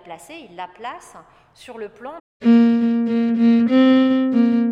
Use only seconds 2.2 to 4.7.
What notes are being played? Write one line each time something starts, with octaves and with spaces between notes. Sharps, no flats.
A#3
A#3
A#3
C4
A#3